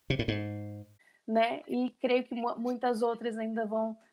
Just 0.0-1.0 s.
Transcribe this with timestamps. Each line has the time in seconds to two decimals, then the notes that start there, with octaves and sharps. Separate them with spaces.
0.10 C3
0.19 A2
0.28 G#2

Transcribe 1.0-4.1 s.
né? e creio que muitas outras ainda vão